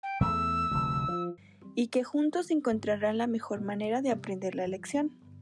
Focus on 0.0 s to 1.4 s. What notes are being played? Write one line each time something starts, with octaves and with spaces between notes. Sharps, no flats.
G5
E2 A3 E6
F1 D2
F3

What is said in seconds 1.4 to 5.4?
y que juntos encontrarán la mejor manera de aprender la lección.